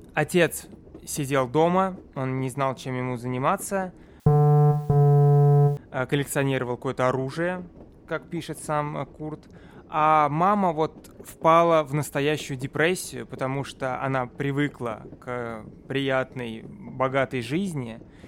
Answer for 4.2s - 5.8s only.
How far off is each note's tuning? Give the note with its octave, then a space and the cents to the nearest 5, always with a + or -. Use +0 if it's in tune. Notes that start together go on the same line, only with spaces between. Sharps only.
D3 +10
D3 -35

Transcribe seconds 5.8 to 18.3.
коллекционировал какое-то оружие, как пишет сам э, Курт, а мама вот впала в настоящую депрессию, потому что она привыкла к приятной, богатой жизни,